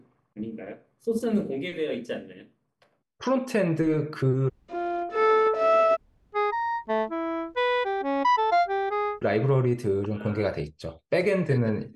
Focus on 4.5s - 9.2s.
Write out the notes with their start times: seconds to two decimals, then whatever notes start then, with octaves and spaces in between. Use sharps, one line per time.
4.70 F4
5.12 A4
5.57 E5
6.35 G#4
6.52 A#5
6.89 A3
7.10 E4
7.56 B4
7.85 G4
8.03 C#4
8.25 B5
8.38 A4
8.52 F5
8.68 G4
8.91 G#4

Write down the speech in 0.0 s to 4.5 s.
아닌가요? 소스는 공개되어 있지 않나요? 프론트엔드 그